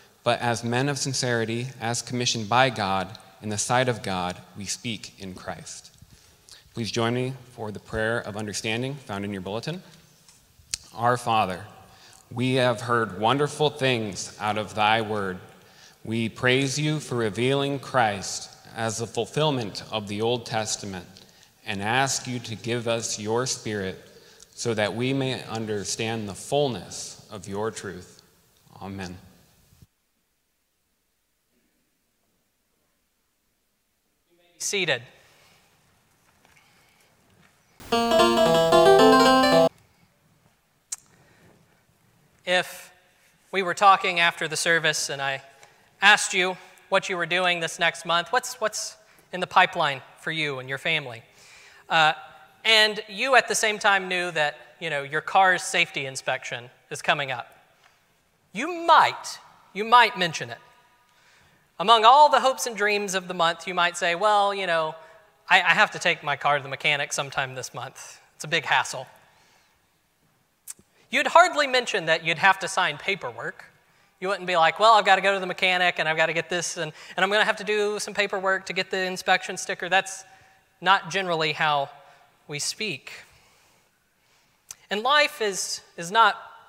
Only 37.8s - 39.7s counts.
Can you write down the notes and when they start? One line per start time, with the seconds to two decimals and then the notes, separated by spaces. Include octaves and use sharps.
37.92 A#3
38.11 E4
38.19 A#3 F4
38.37 E4
38.46 E3
38.54 E4
38.72 E3 F4
38.86 G4
38.99 C4 A4
39.12 C5
39.20 A#4
39.25 C4 C5
39.43 D5
39.52 E3